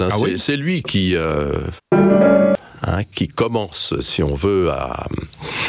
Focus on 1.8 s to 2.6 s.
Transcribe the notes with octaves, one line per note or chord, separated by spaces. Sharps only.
G3
A3
D4
C#4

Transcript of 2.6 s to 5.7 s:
Hein, qui commence, si on veut, à,